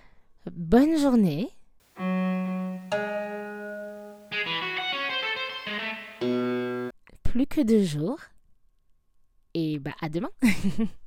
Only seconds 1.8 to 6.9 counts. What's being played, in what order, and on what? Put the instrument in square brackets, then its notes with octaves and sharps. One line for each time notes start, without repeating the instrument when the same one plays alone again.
[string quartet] F#3
[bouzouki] G#3
[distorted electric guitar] G#3
E3
F#4
F#5
C#4
C5
A4
C5
C6
G#3
A3
[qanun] B2